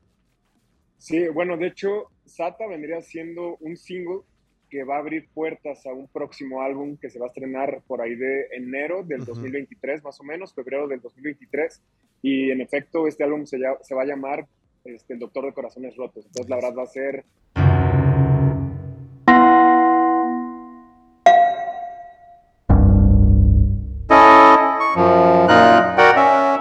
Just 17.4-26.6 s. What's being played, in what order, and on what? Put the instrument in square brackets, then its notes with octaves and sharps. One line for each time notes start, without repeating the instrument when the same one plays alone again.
[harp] D#1 C#2 F#2 C3
[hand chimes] B3 E4 F#5 C6 A#6
[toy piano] F5
[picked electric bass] F1 C2 G2
[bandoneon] C#4 E4 A4 D#5
C#6
F#2 F3
F#2 A#2 D#4 F4 A#4 F#6
F#4 A#4 D5 F#5 G5
C#4 E5